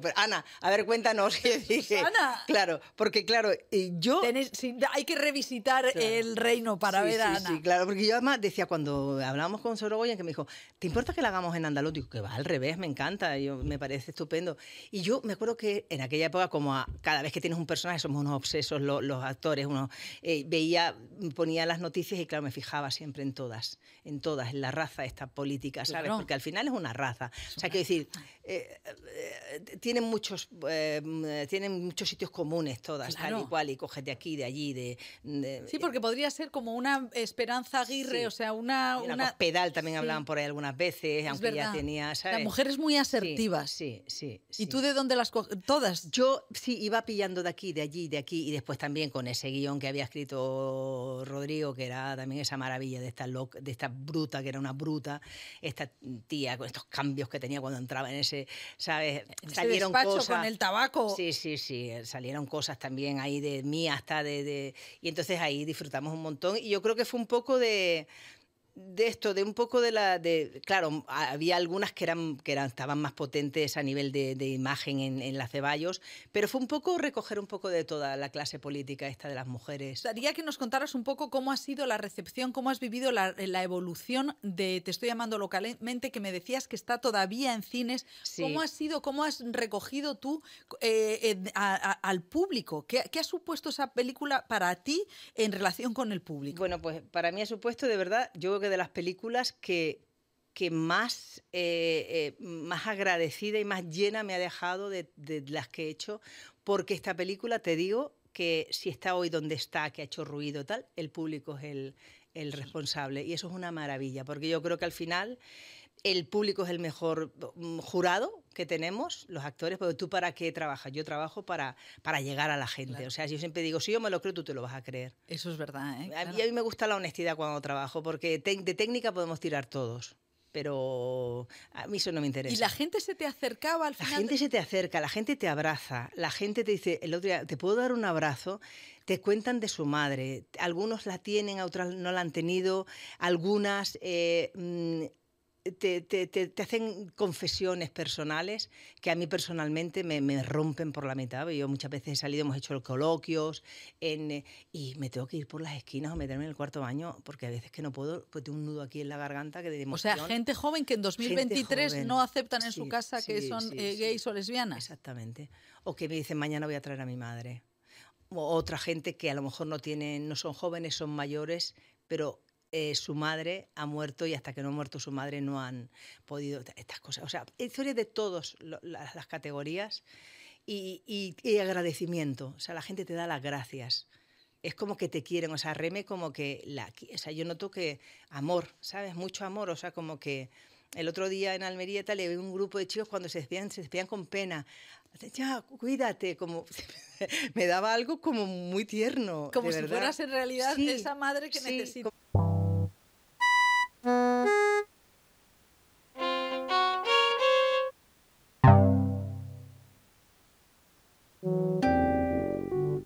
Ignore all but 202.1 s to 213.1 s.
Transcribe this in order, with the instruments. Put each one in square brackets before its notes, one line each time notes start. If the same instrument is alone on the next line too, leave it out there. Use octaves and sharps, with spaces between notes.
[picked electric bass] G2 E3
[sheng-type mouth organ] B5
B3
G#4
[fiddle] C4 F4
F#4
A#4 C#5
C5 C#5
[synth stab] G2 C3
[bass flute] E3 [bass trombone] F#3
[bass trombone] F#1 [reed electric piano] E2 C4 [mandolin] G4 [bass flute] D5
[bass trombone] F#1
[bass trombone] G1 [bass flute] D3 [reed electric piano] F#4